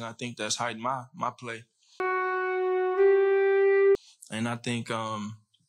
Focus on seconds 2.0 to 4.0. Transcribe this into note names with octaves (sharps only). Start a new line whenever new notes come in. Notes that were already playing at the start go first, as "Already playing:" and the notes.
Already playing: F#4
G4